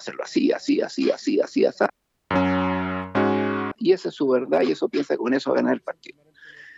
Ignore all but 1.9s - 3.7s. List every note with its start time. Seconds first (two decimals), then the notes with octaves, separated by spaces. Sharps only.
2.30 F#2 F#3 C#4
3.15 G#2 G#3 C#4 F#4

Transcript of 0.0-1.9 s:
a hacerlo así, así, así, así, así, así.